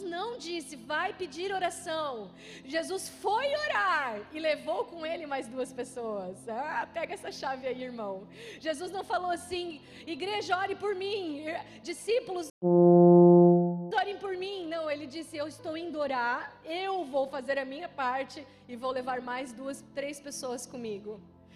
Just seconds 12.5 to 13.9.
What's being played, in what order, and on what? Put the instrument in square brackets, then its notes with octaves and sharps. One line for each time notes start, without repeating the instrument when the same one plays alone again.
[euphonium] F3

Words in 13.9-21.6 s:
orem por mim. Não, ele disse: Eu estou indo orar, eu vou fazer a minha parte e vou levar mais duas, três pessoas comigo.